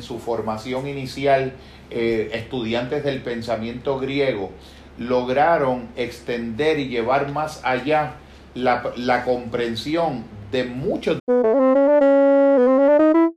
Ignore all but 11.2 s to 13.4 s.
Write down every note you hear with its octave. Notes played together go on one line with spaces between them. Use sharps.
B3
A3
C#4
C4
C#4
D4
C#4
B3
C4
C#4
D4
D#4
E4